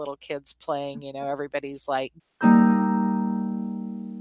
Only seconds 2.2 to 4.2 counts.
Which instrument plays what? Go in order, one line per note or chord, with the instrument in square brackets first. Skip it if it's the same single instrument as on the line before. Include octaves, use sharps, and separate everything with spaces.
[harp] G3 A#3 D#4 A#5 E6 G6